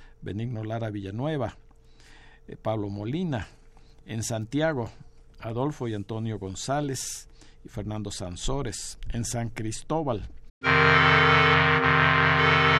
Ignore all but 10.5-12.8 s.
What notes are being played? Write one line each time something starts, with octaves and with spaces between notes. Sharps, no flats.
F2 C3 D#3 A#4
A4
F2 C3 D#3
A4